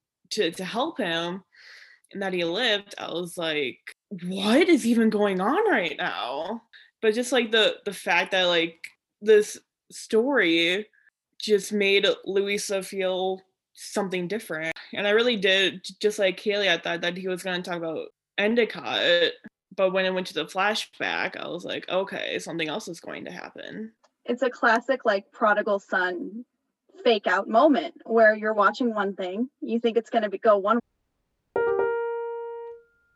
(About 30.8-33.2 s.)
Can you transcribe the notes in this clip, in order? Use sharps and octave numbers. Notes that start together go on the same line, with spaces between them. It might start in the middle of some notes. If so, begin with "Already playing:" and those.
A#4
G4
A#4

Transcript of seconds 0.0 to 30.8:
to to help him and that he lived i was like what is even going on right now but just like the the fact that like this story just made louisa feel something different and i really did just like kaylee i thought that he was going to talk about endicott but when it went to the flashback, I was like, okay, something else is going to happen. It's a classic like prodigal son fake out moment where you're watching one thing, you think it's going to go one